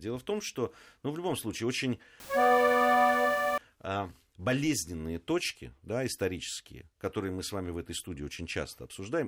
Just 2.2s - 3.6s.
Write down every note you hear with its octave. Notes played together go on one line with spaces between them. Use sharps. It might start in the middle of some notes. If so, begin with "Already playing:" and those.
C#5
B3 D5